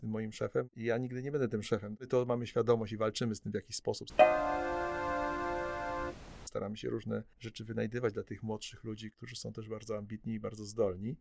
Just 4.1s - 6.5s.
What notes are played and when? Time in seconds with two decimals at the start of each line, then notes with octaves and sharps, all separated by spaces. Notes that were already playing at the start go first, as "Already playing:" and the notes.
4.19 D4 F4 C5 C#5 D#5 F#5